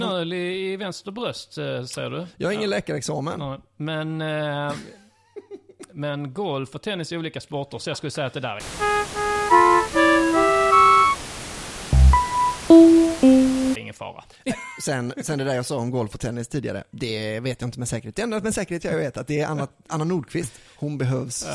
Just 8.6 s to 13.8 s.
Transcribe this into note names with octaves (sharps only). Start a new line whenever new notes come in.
G#4
G#4
F4 A4 B5
E4 C#5 D5
G4 E5
C#6 E6
C2
B5
E4
C4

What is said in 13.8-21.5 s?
ingen fara. Sen, sen det där jag sa om golf och tennis tidigare, det vet jag inte med säkerhet. Det enda med säkerhet jag vet att det är Anna, Anna Nordqvist. Hon behövs Ja.